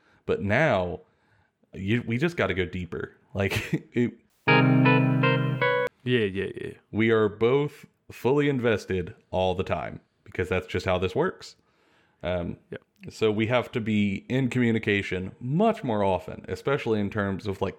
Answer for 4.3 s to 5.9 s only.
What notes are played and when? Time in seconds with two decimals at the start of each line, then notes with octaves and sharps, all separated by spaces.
4.47 C3 D#3 G3 C4 G#4 A#4
4.85 A4 B4
5.23 A#4 C5
5.62 B4 C#5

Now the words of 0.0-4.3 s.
But now, you, we just got to go deeper. Like it,